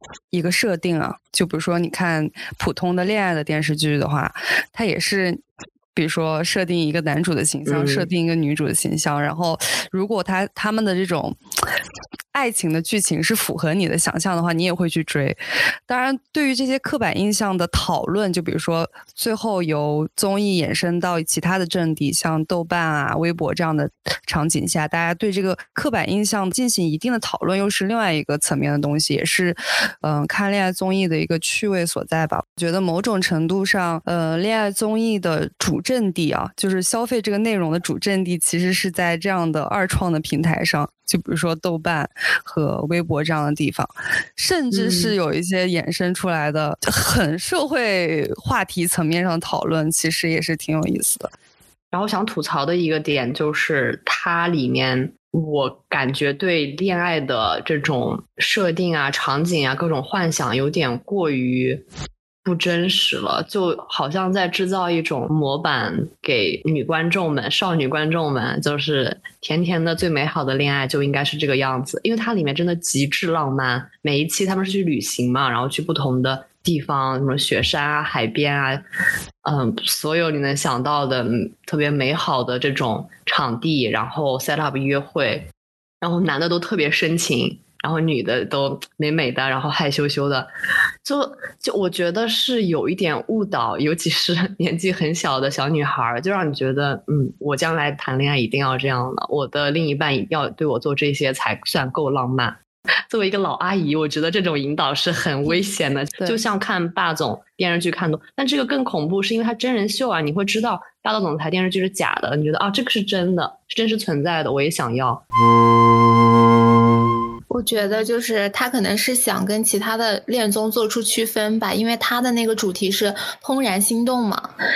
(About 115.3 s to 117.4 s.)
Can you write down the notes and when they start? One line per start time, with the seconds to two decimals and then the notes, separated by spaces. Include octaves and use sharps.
115.33 A#2 C6